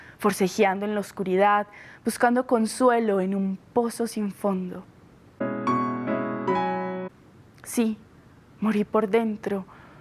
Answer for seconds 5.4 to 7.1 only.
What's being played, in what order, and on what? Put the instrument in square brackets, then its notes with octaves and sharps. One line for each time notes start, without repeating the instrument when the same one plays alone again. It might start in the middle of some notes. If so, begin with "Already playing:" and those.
Already playing: [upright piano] B2 G#3 C#4 E4
B2 C#6
G#3 C#4 E4
F#3 B5
G#5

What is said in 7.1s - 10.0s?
Sí, morí por dentro,